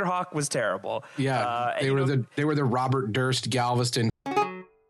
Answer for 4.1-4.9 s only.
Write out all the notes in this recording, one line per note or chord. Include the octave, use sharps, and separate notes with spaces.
C#4
F#4
G#4
F#3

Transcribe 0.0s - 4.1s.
Hawk was terrible. yeah, Uh, they were know, the they were the Robert Durst Galveston